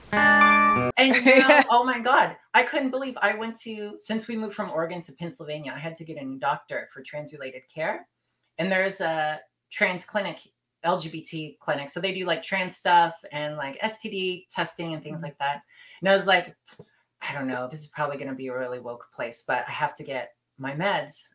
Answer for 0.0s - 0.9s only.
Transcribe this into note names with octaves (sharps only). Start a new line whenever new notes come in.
G#3 D4
D6
B2